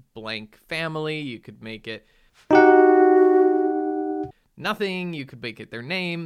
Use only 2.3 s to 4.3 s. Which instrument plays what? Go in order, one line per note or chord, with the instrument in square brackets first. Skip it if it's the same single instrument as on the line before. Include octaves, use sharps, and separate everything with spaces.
[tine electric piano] D#4 G4 F#5 [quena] F#4